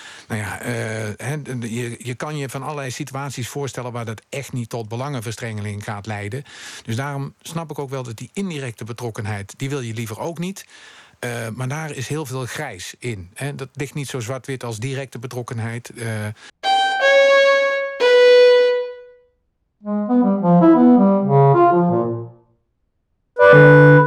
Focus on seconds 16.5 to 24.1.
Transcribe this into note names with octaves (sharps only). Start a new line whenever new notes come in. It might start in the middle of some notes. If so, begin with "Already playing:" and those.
G5
C#5
B4
G#3
B3
G3
F3
E4
B3
G3
C#3
F4
F3
A#2
B4 D5
D3